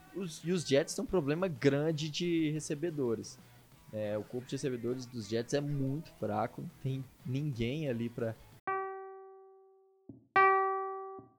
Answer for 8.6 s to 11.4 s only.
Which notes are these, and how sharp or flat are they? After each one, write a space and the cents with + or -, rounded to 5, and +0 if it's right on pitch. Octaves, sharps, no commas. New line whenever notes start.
G4 -35
G4 -30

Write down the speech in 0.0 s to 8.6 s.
os, e os Jets têm um problema grande de recebedores. É, o corpo de recebedores dos Jets é muito fraco, não tem ninguém ali para